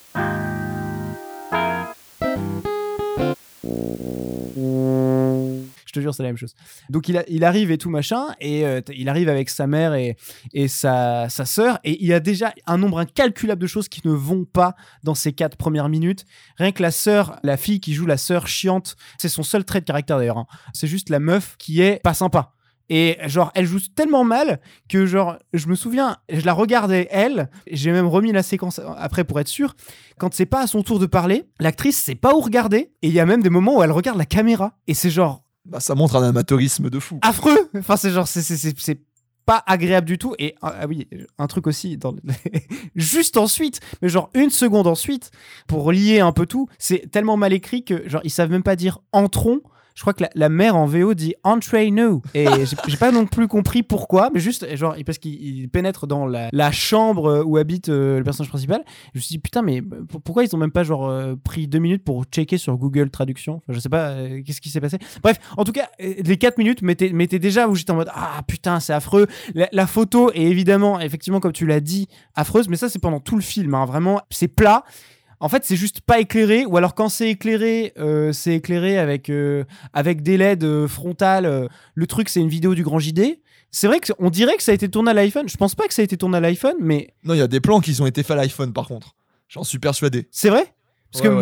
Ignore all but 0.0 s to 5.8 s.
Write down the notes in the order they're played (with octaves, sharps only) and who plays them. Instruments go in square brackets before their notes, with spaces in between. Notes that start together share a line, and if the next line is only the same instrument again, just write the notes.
[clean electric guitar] D#2 G#2 [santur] D#4 F4 G4
[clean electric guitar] F2 A#4 [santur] A#3 E4 G#4
[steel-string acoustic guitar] C4 D#4 E5
G2 E3
G#4
G#4
D3 C4 F4
[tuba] A#1
B1
C3